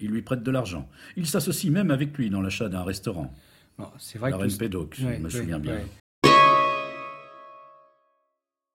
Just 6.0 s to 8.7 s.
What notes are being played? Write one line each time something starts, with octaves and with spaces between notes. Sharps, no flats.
C#5 D#5 E5